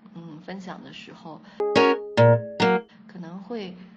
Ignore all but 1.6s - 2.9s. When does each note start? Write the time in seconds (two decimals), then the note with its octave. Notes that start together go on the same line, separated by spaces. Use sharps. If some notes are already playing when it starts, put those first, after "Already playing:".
Already playing: G#4
1.75 C#4 F#4 A#4 C#5
2.17 A#2
2.60 F#3 A#3